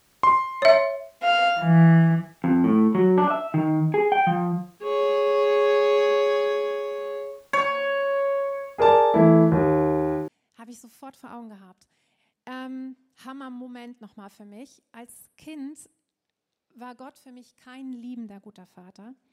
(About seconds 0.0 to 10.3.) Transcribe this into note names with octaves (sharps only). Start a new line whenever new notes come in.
C6
C#5 E5
F5
E3
F2
A2
F#3
D4
E5
D#3
G#4
G5
F3
G#4 C#5
C#5
G#4 A#4 D5 A5
E3 A3 E4
D#2